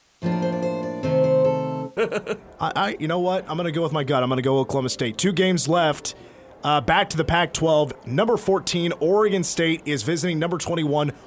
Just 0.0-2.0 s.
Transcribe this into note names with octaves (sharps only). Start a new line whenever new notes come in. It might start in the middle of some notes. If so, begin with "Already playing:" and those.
A2 F3 A#3 D4
A#4
C5
D5
C5
D5
C3 D#3 A3 C4 C5
C5
A4